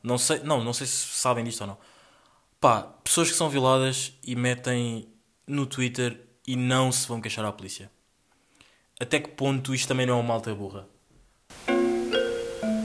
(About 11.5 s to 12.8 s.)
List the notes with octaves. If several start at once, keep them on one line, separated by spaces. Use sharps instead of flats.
A#3 C4 F4 B4 C#5
A4 A#4 C5
A3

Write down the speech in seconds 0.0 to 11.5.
Não sei, não, não sei se sabem disto ou não. Pá, pessoas que são violadas e metem no Twitter e não se vão queixar à polícia. Até que ponto isto também não é uma malta burra?